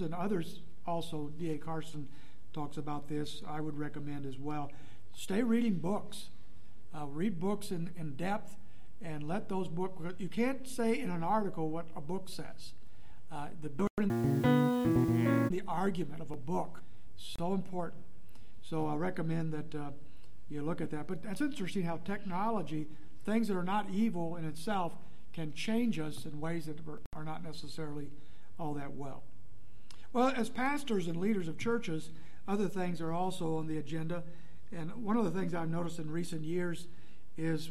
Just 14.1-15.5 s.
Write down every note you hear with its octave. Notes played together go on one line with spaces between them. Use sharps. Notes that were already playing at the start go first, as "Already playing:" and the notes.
Already playing: A#2
C#3
D3 B3
A#2 E3
B2
A#2
C#4